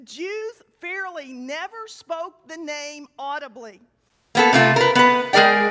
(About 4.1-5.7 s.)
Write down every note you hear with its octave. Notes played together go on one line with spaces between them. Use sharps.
A#3 B3 A4
C3 A3 F4
A#4 B4
B3 B4
G#3 G#4 A#4 D5 G5